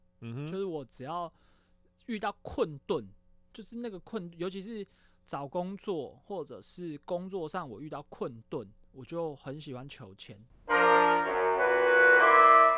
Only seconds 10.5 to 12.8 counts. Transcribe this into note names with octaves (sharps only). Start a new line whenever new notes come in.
F3 D4 A#4
F#2
F#2 A#2 F#4 B4
A#3 E4 D5 E5 C6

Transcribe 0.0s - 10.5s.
嗯哼，就是我只要遇到困顿，就是那个困，尤其是找工作或者是工作上我遇到困顿，我就很喜欢求签。